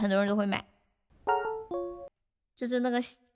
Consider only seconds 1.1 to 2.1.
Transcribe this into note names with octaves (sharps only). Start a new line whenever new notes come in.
G#4 A4 C#5 F#5 A#5 F6
A4
F4 C#5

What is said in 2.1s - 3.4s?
就是那个